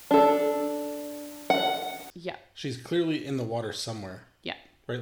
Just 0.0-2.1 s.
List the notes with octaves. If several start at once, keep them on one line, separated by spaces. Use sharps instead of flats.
D4 A4
F#5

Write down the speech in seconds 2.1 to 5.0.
Yeah, She's clearly in the water somewhere, yeah, right?